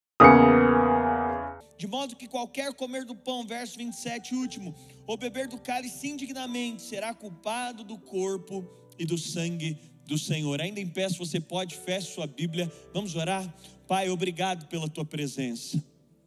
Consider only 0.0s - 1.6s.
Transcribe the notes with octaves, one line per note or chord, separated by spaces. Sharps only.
E2 C#3 A#3 B3 D#6 C#7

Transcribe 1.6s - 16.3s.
De modo que qualquer comer do pão, verso 27, último, ou beber do cálice indignamente, será culpado do corpo e do sangue do Senhor. Ainda em pé, se você pode, feche sua Bíblia. Vamos orar. Pai, obrigado pela tua presença.